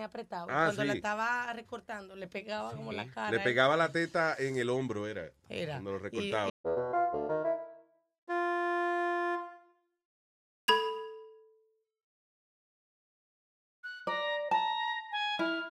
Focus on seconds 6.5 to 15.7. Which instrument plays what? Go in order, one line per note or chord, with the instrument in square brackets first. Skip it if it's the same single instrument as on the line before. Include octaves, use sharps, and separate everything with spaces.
[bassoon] E2
B2
F4
D2
D#3
E4
[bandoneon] F4
[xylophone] A4 B5 G#6 F7
[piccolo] F#6
[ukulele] D5 [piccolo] A#5
[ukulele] A5 [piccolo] A#5
[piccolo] G#5
[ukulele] E4 [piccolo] F6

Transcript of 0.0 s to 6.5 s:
apretados. Ah, Cuando la sí. estaba recortando, le pegaba como la cara. Le pegaba la teta en el hombro, era. Era. Cuando lo recortaba.